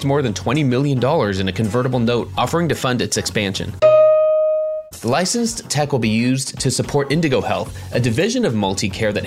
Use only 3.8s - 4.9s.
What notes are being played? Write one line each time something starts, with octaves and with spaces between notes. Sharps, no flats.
D#5